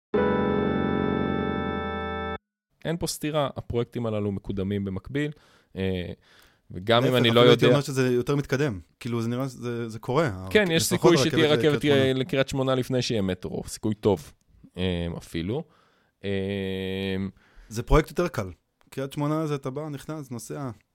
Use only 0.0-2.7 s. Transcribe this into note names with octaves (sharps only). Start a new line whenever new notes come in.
F#1 E2 G3 G#3 A4 B4